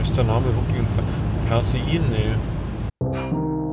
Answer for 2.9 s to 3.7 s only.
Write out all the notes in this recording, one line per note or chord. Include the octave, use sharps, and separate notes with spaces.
C2
D#3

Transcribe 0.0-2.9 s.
Ist der Name wirklich ein Persein? Nee.